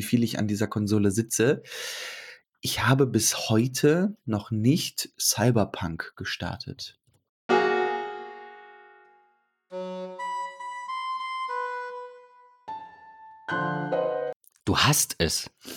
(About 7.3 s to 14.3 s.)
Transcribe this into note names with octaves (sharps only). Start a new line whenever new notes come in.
A#3 F#4 G#4
F#3
B5
B5
C6
C6
B4
A5
D3 F3 C6 F#6 G6
B4 C5 D#5 F#5